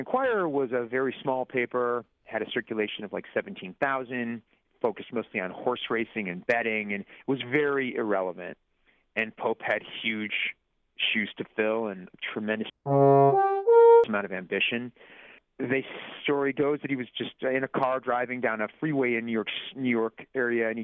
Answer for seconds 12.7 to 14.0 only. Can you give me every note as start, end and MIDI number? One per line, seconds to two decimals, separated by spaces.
12.87 13.28 49
13.32 13.56 67
13.67 14.00 70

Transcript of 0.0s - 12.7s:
Enquirer was a very small paper, had a circulation of like seventeen thousand, focused mostly on horse racing and betting, and was very irrelevant. And Pope had huge shoes to fill and a tremendous